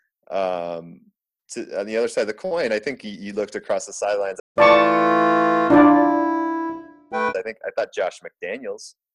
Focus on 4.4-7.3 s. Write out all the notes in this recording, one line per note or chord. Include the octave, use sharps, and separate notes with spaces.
E3 A3 F4 D5 A5 C#6
D4 E4 F4 D5
A3 B4 G5